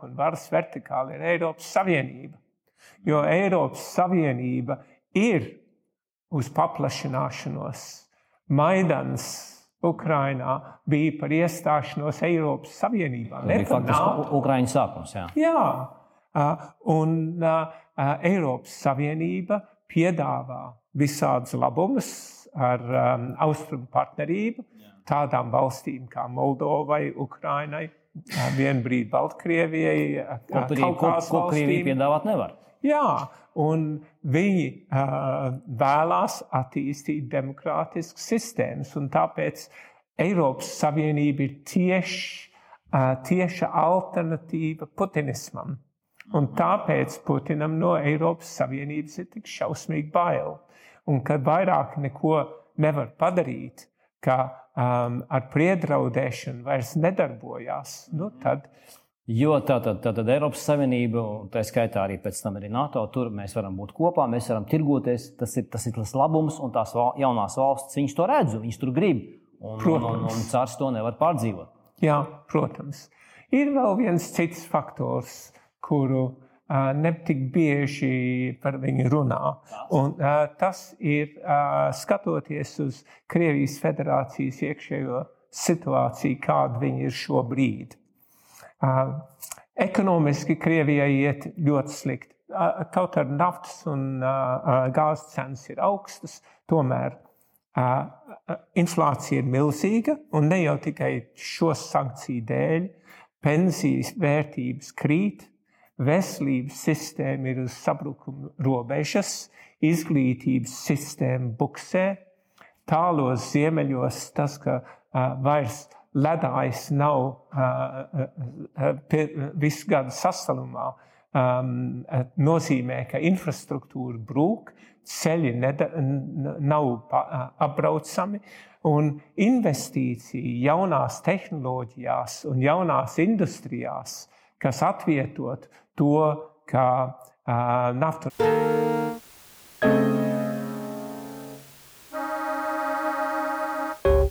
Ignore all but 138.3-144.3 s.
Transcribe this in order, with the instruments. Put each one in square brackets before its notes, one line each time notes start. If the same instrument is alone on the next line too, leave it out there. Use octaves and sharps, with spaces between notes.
[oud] D#3 A4 [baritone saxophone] A#3
[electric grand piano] C#3 A3 C4 A4 D#5 G#6
[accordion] C#4 D#4
[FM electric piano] G1 C#2 G4 [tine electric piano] C#5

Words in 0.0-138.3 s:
un varas vertikāli ir Eiropas Savienība. Jo Eiropas Savienība ir uz paplašināšanos. Maidans Ukrainā bija par iestāšanos Eiropas Savienībā. Tas bija faktiski Ukraiņas sākums. Jā, jā. un Eiropas Savienība piedāvā visādus labumus ar um, austrumu partnerību tādām valstīm kā Moldovai, Ukrainai, vienbrīd Baltkrievijai, ko, ko, ko Krievija piedāvāt nevar. Jā, un viņi uh, vēlās attīstīt demokrātiskas sistēmas, un tāpēc Eiropas Savienība ir tieši, uh, tieša alternatīva putinismam. Un tāpēc Putinam no Eiropas Savienības ir tik šausmīgi bail. Un kad vairāk neko nevar padarīt, ka um, ar priedraudēšanu vairs nedarbojās, nu tad Jo tātad, tātad Eiropas Savienība, tā skaitā arī pēc tam arī NATO, tur mēs varam būt kopā, mēs varam tirgoties. Tas ir tas, ir tas labums, un tās jaunās valstis, viņas to redz, viņas tur grib. Un, un, un, Protams. un cars to nevar pārdzīvot. Jā, protams. Ir vēl viens cits faktors, kuru uh, netik bieži par viņu runā. Un, uh, tas ir uh, skatoties uz Krievijas federācijas iekšējo situāciju, kāda viņa ir šobrīd. Ekonomiski Krievijai iet ļoti slikti. Kaut arī naftas un gāzes cenas ir augstas, tomēr inflācija ir milzīga un ne jau tikai šo sankciju dēļ. Pensijas vērtības krīt, veselības sistēma ir uz sabrukuma robežas, izglītības sistēma buksē, tālos ziemeļos tas, ka vairs ledājs nav uh, visu gadu sasalumā, um, nozīmē, ka infrastruktūra brūk, ceļi neda, nav apbraucami, un investīcija jaunās tehnoloģijās un jaunās industrijās, kas atvietot to, ka uh, naftu